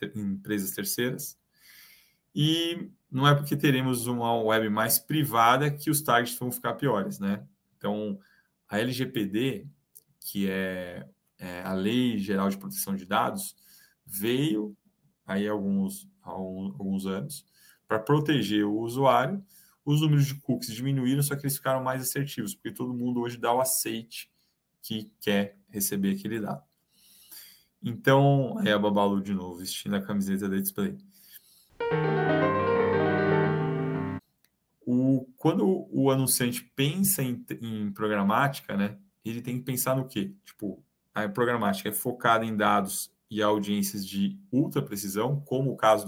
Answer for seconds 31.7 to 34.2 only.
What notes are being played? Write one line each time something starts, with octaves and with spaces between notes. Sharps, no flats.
A#4
D#3 A4
A3 G4
F#4
F#2 D#4
G2 C5
A#3 C5
A#4
G2 A4
D#3 G4
D#4
G3 F#4
G4
D#3 A4
A3 G4
C3
C3
G2